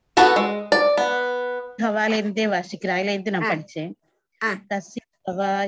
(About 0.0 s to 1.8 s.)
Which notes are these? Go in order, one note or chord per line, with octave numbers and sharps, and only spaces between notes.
B3 F#4 A4 B4
G#3
D5
B3